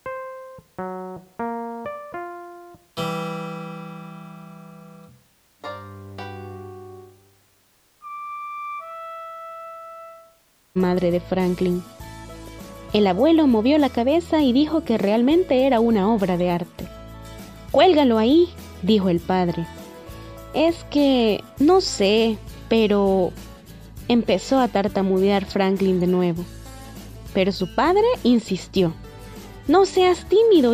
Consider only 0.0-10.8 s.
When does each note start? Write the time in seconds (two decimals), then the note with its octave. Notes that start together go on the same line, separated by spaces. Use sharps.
0.06 C5
0.79 F#3
1.39 A#3
1.86 D5
2.14 F4
2.97 E3 G3
5.64 G2 A#4 C5 D5
6.18 F#4 G4 B4 F#5
8.04 D6
8.82 E5